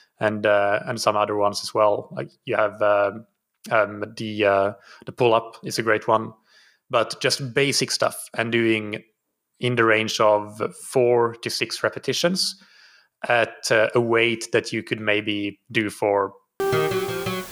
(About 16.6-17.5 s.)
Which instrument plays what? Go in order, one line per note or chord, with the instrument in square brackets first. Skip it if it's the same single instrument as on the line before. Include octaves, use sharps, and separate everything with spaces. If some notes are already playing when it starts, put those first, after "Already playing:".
Already playing: [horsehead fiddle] G4
[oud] D#3
F#3
F3
F#3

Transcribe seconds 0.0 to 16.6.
and uh, and some other ones as well. Like you have um, um, the uh, the pull up is a great one, but just basic stuff and doing in the range of four to six repetitions at uh, a weight that you could maybe do for